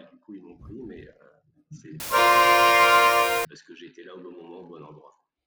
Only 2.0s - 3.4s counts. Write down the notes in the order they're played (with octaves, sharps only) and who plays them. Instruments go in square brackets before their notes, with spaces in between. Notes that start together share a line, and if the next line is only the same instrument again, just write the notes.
[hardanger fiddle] F4 A#4 [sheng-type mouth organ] C5 D5 F6 [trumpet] C6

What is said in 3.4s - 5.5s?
parce que j'étais là au bon moment, au bon endroit.